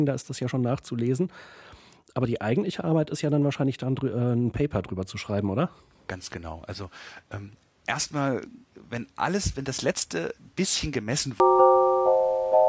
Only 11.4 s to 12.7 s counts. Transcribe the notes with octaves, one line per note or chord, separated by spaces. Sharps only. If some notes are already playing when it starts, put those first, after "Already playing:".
Already playing: F#4 C5 G5 A#5 D6
F#4 C5 G5 A#5 D6
C5 D#5 F#5 A5
C5 D#5 F#5 A5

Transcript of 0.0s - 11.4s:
da ist das ja schon nachzulesen. Aber die eigentliche Arbeit ist ja dann wahrscheinlich dann äh, ein Paper drüber zu schreiben, oder? Ganz genau. Also ähm, erstmal, wenn alles, wenn das letzte bisschen gemessen